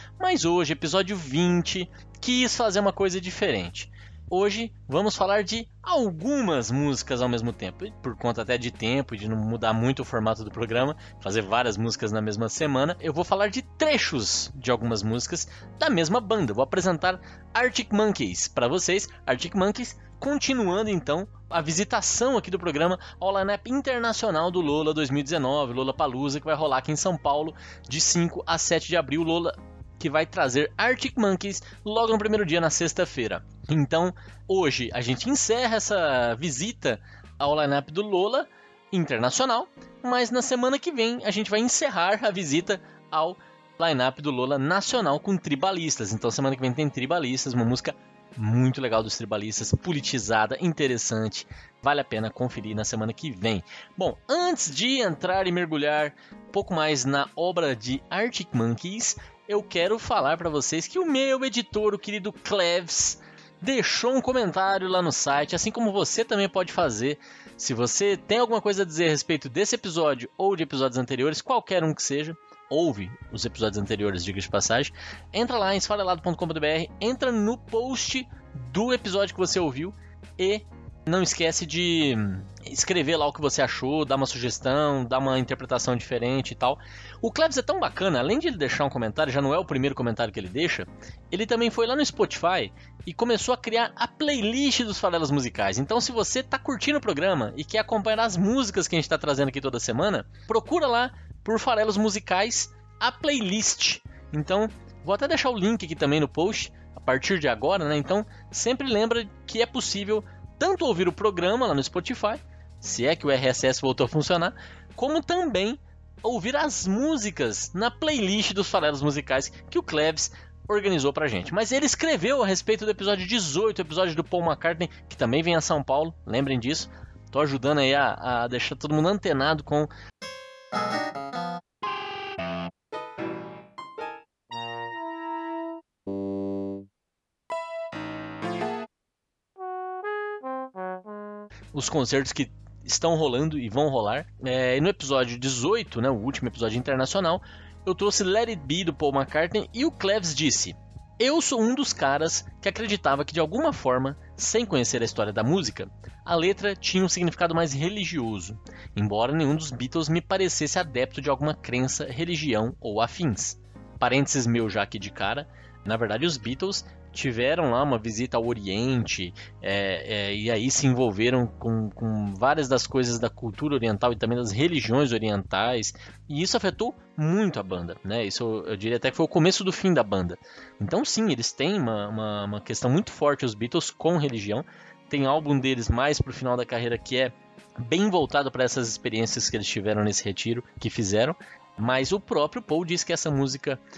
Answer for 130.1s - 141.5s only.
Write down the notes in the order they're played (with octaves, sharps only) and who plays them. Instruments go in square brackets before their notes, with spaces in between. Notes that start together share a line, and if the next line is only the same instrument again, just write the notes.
[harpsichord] C5 C#5
B2 F#3 G#3 G#4 A4
D4 D#4 F#4 G4 C#5
C#3
F3 B3
[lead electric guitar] G4 G#4 [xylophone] C6
[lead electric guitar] F2 [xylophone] E5
[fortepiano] A4 B4 D#5
A1 B2 E3 G3
C6
A4 A#4 D#5 G#5 A5
[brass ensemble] A#2 [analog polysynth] A#5
[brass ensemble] E4
[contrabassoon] G2
[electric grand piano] E5 B5
A1 D#4
A2 F3 F4
A#3 G#4 E5 F#5 A5
[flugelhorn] F#4
G#4
C4
F#3
G#3